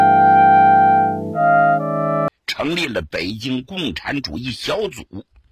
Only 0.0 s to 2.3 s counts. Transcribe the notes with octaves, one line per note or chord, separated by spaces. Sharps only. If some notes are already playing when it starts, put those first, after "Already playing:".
Already playing: G2 E3 A3 F5 G5
D#3 G#3 C#4 D#5 F5
D5 E5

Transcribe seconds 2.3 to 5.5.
成立了北京共产主义小组，